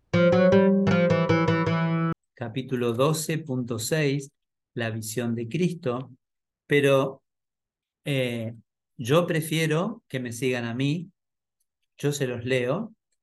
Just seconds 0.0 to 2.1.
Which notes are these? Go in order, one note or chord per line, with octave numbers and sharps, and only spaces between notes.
F3
F#3
G3
E3
F3
E3
E3
E3
E3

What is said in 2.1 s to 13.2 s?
Capítulo 12.6, la visión de Cristo. Pero eh, yo prefiero que me sigan a mí, yo se los leo,